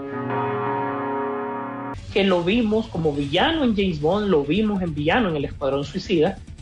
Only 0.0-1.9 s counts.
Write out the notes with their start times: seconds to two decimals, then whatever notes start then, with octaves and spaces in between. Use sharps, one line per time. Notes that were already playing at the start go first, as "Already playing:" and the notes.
Already playing: C#3
0.12 B2
0.30 G#2
0.66 C#3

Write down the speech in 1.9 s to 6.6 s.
que lo vimos como villano en James Bond, lo vimos en villano en el Escuadrón Suicida.